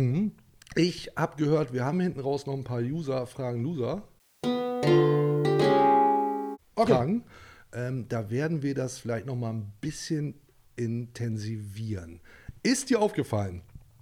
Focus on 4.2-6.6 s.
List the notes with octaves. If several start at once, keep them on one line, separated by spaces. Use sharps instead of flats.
B3
D3 F4
G4
G#3 C#4 G4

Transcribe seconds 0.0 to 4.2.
Ich habe gehört, wir haben hinten raus noch ein paar User-Fragen, Loser.